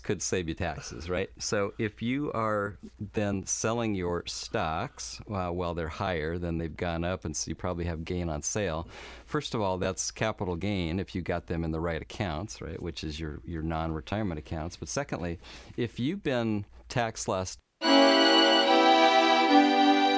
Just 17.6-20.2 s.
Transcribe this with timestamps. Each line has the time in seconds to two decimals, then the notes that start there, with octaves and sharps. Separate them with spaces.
17.83 A#3 C#4 E4 G4 F#6
18.64 B3 E4 G4 G5
19.46 B3 D4 G4 G5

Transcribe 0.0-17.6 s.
could save you taxes, right? So if you are then selling your stocks uh, while they're higher, then they've gone up, and so you probably have gain on sale. First of all, that's capital gain if you got them in the right accounts, right? Which is your your non-retirement accounts. But secondly, if you've been tax loss